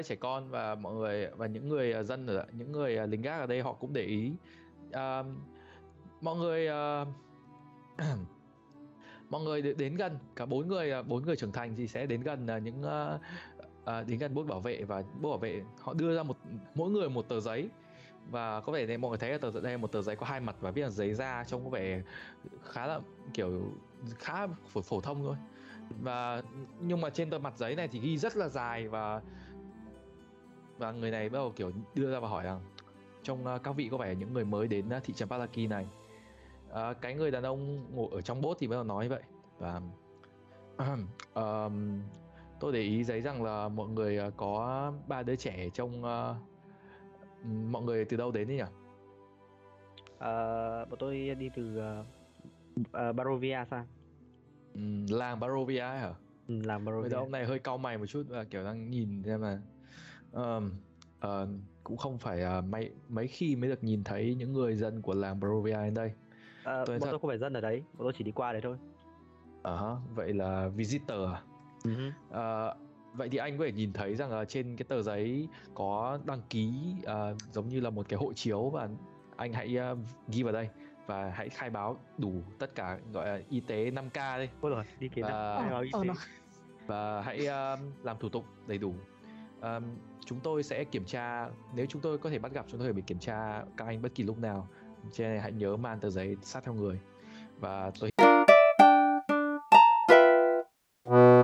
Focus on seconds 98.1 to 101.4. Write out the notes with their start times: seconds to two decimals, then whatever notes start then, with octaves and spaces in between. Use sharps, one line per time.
98.19 D4 F4 A#4
98.48 D5 E5
98.79 D4 G5
99.29 D4
99.72 A5 A#5
100.08 F4 B4 E5 G5
101.08 B2